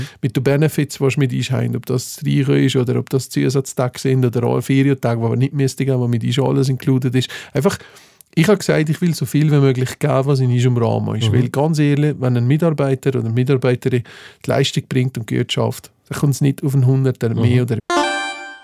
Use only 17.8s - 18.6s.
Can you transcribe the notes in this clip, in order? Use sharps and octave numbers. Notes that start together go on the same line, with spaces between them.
F4
D4
G5